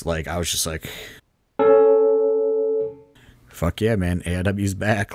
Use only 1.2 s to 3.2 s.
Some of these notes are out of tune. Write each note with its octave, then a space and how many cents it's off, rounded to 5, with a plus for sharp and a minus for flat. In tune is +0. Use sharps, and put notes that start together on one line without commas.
C#4 +5 A4 +0 C#5 -15